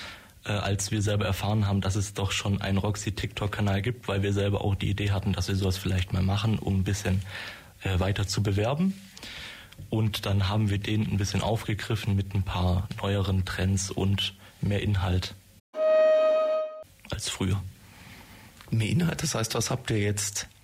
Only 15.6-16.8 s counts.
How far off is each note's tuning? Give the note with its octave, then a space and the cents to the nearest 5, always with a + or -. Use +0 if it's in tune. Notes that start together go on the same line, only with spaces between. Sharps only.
D#5 +10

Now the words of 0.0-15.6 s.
Äh, als wir selber erfahren haben, dass es doch schon einen Roxy TikTok-Kanal gibt, weil wir selber auch die Idee hatten, dass wir sowas vielleicht mal machen, um ein bisschen äh, weiter zu bewerben. Und dann haben wir den ein bisschen aufgegriffen mit ein paar neueren Trends und mehr Inhalt